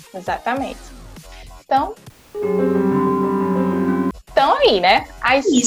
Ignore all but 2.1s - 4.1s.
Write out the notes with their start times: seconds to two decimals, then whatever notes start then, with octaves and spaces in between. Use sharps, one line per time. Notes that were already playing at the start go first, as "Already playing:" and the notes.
2.35 G#4
2.42 F#2 G4
2.59 C4
2.75 G3
2.91 D3
3.07 G3
3.23 G3
3.40 F#2
3.55 C4
3.72 G3 F4
3.88 C#4